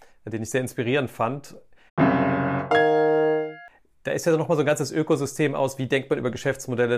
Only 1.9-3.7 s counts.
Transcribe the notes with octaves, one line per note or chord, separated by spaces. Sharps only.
F#1 C2 C#3
D#3 F5 G#6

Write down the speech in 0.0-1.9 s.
den ich sehr inspirierend fand